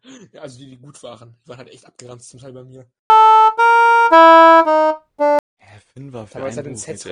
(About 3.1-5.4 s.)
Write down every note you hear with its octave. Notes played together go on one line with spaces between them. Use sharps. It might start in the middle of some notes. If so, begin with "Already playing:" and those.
Already playing: A4
A#4
E4
D#4
D4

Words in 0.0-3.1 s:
ja, also die, die gut waren. Die waren halt echt abgeranzt zum Teil bei mir.